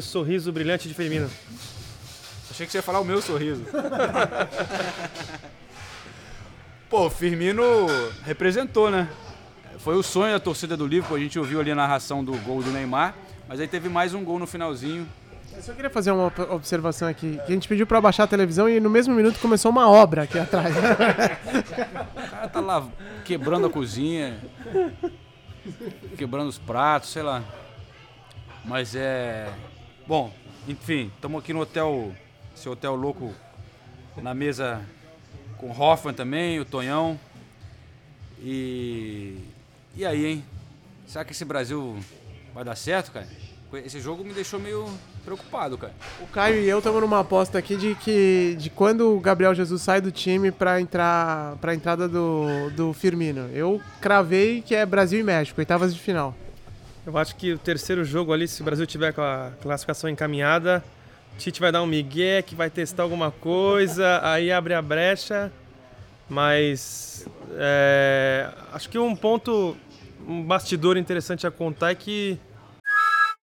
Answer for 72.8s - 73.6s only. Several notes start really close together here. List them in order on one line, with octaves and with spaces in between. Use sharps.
G#6 D#6 E6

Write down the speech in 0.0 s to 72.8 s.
o sorriso brilhante de Firmino. Achei que você ia falar o meu sorriso. Pô, o Firmino representou, né? Foi o sonho da torcida do Liverpool, a gente ouviu ali a narração do gol do Neymar, mas aí teve mais um gol no finalzinho. Eu só queria fazer uma ob- observação aqui. Que a gente pediu pra baixar a televisão e no mesmo minuto começou uma obra aqui atrás. O cara tá lá quebrando a cozinha, quebrando os pratos, sei lá. Mas é. Bom, enfim, estamos aqui no hotel, esse hotel louco, na mesa com o Hoffman também, o Tonhão. E. E aí, hein? Será que esse Brasil vai dar certo, cara? Esse jogo me deixou meio preocupado, cara. o Caio e eu estamos numa aposta aqui de que de quando o Gabriel Jesus sai do time pra entrar para entrada do, do Firmino. Eu cravei que é Brasil e México, oitavas de final. Eu acho que o terceiro jogo ali, se o Brasil tiver com a classificação encaminhada, Tite vai dar um migué, que vai testar alguma coisa, aí abre a brecha. Mas é, acho que um ponto, um bastidor interessante a contar é que,